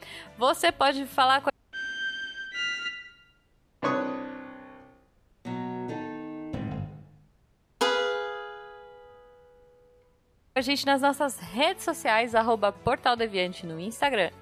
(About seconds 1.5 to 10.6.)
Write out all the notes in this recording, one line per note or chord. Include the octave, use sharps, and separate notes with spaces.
G6
F6 B6
C2 D4 B4 C#5 C#6 D#6
B2 F#3
D#3 D#4 A4
D1 G#2 C4
G1
G#4 B4 F5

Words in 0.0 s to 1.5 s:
Você pode falar com